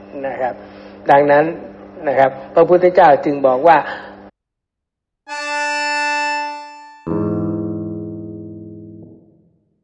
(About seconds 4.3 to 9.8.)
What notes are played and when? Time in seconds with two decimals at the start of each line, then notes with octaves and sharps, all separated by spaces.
5.29 D4 A5
7.07 E2 G#2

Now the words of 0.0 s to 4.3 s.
นะครับดังนั้นนะครับ พระพุทธเจ้าจึงบอกว่า